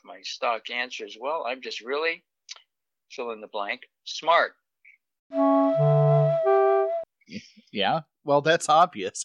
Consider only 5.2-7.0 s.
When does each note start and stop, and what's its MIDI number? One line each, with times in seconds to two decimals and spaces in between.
5.33 5.68 61
5.33 6.99 76
5.77 6.30 50
6.46 6.83 67